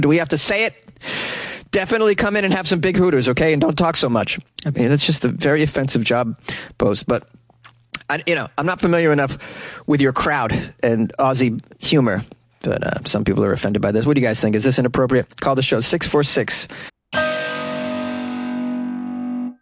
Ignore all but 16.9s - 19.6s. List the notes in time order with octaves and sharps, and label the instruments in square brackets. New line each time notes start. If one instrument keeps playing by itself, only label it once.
[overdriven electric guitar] B3 D4 [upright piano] D#5 G6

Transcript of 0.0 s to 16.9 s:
Do we have to say it? Definitely come in and have some big hooters, okay? And don't talk so much. I mean, that's just a very offensive job post. But, I, you know, I'm not familiar enough with your crowd and Aussie humor. But uh, some people are offended by this. What do you guys think? Is this inappropriate? Call the show 646